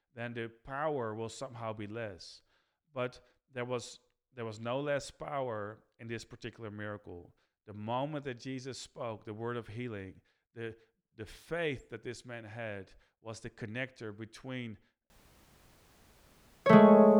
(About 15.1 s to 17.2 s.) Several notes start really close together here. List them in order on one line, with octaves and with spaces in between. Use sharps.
C#5 A3 G#3